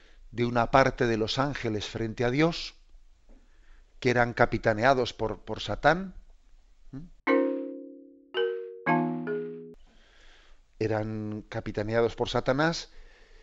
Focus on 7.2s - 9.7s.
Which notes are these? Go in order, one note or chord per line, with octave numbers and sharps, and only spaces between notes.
C#4 D#4 F4 A#4 C5
F#4 A#4
E3 B3 D#4 F4 F5 A5
G#4